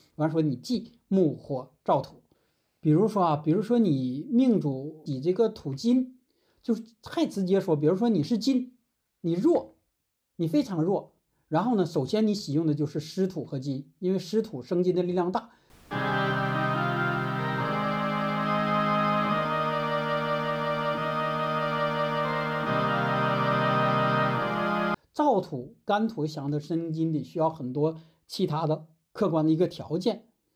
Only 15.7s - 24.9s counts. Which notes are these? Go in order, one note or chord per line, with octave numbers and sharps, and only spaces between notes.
C3 D#3 G3 D4 G#4
G4
D4
D#4
F4
F4
A#4
D#3 G#3 C4 D5
D#5
D5
D#3 A#3 D4 D#5
D#5
D5
D5
D#3 A#3 D4 D#5
D#5
D5
C5
C3 D#3 G3 A#3 D4 D#5
F5
D#5
D5
D#5
F3 G#3 D4 D5
D#5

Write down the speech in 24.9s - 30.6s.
燥土干土想的生金得需要很多其他的客观的一个条件。